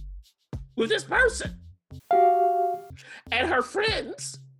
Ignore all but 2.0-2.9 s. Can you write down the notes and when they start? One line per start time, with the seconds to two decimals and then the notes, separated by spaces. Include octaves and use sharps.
2.11 F#4 G4 F5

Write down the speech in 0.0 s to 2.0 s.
with this person.